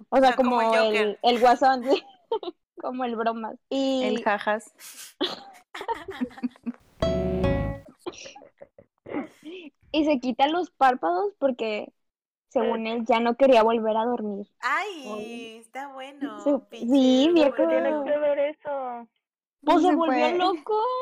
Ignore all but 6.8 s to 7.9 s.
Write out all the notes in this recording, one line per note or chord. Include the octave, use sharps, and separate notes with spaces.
D2 B2 F3 F#3 E5
G#1 C#4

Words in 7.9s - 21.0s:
Y se quita los párpados porque, según él, ya no quería volver a dormir. Ay, está bueno. Sí, viejo. ¿Qué tiene loco. que ver eso? Pues se, Se volvió puede- loco,